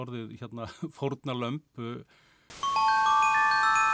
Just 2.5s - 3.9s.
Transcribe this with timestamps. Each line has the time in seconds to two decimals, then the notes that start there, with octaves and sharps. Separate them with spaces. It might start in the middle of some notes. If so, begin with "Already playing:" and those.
2.63 C#6
2.76 A5
2.88 G6
3.06 D6
3.22 D#7
3.34 A6
3.51 G6
3.63 E6
3.76 D#7